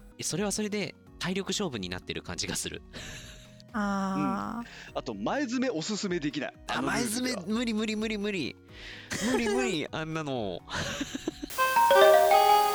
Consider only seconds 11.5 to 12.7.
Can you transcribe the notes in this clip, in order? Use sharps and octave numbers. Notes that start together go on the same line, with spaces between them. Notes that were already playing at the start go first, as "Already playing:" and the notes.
C5
A#5
G4 C#5
D#5
F5
G#4 G5
G#5